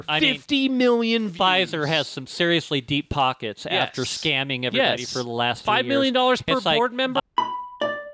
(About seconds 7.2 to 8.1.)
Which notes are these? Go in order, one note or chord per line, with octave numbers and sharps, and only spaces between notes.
B5
D5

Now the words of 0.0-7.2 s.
Pfizer. Fifty million Pfizer has some seriously deep pockets after scamming everybody Yes. for the last Five million dollars per It's like, board member?